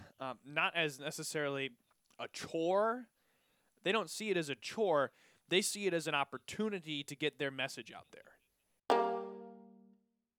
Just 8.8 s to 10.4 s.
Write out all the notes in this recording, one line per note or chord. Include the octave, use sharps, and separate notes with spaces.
G3 A#3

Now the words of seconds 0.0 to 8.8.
um, not as necessarily a chore. They don't see it as a chore. They see it as an opportunity to get their message out there.